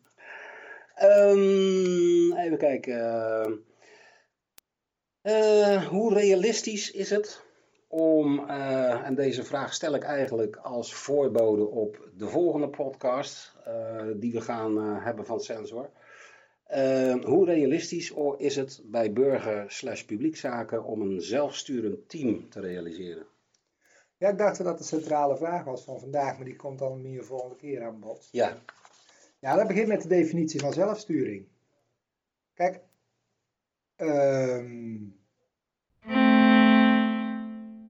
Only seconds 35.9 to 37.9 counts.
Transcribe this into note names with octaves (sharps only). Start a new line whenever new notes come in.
A3 C4